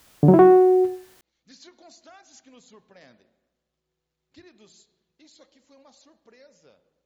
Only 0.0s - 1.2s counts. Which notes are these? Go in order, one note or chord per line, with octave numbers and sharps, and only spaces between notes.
D3
F#3
E4
F#4